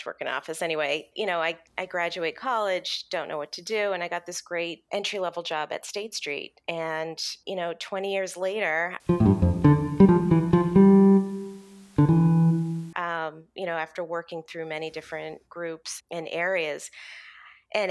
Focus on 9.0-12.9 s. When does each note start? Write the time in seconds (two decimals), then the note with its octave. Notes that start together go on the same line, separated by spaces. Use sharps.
9.09 F3
9.20 A2
9.26 G2
9.42 F2
9.64 D3
10.00 G3
10.09 F3
10.31 E3
10.53 F3
10.76 G3
11.98 D3
12.09 E3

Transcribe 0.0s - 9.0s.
to work in office. Anyway, you know, I, I graduate college, don't know what to do, and I got this great entry level job at State Street. And you know, 20 years later,